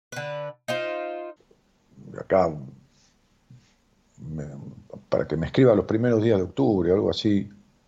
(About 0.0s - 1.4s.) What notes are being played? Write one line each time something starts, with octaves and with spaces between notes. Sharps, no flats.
D3 B4
D#4 F4 C5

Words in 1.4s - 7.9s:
acá, para que me escriba los primeros días de octubre, algo así,